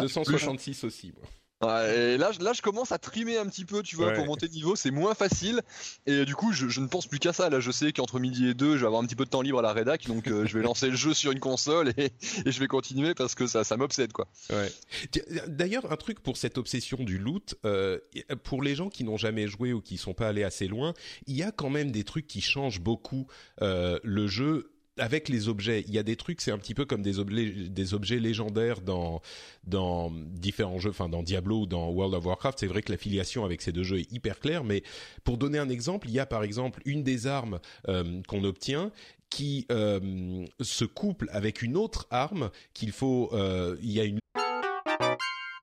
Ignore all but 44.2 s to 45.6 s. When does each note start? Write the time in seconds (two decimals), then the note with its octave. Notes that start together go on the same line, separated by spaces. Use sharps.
44.35 B3 G#4 A4 F6 C#7
44.62 F#4 G4
44.86 D#4 F4 G4 G5 A5 A#5
45.00 B2 C#4 D#4 B5 D6 A6
45.20 C6 F6 G6 C7 C#7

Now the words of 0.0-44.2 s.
266 aussi. moi. Ouais, et là, je- là, je commence à trimer un petit peu, tu vois, Ouais. pour monter de niveau. C'est moins facile. Et du coup, je, je ne pense plus qu'à ça. Là, je sais qu'entre midi et deux, je vais avoir un petit peu de temps libre à la rédac. Donc, euh, je vais lancer le jeu sur une console et, et je vais continuer parce que ça, ça m'obsède, quoi. Ouais. D'ailleurs, un truc pour cette obsession du loot, euh, pour les gens qui n'ont jamais joué ou qui sont pas allés assez loin, il y a quand même des trucs qui changent beaucoup euh, le jeu avec les objets. Il y a des trucs, c'est un petit peu comme des objets, des objets légendaires dans dans différents jeux, enfin dans Diablo ou dans World of Warcraft. C'est vrai que l'affiliation avec ces deux jeux est hyper claire, mais pour donner un exemple, il y a par exemple une des armes euh, qu'on obtient qui euh, se couple avec une autre arme qu'il faut euh, il y a une